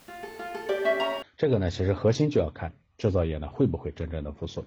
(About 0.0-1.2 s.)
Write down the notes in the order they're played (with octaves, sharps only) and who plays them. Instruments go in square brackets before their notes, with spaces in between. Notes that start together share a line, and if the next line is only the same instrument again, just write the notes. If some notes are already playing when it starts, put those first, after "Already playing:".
[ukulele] F4
A4
F4
A4
G4 D5
C#4 E5
C#4 A#5